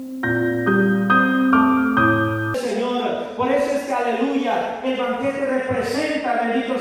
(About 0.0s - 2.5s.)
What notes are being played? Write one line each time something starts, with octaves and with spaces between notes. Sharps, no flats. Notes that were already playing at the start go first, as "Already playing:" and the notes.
Already playing: C4
A#2 G6 A#6
G3 D#6 G6
C4 D#6 G6
A3 D6 F6
A2 D#6 G6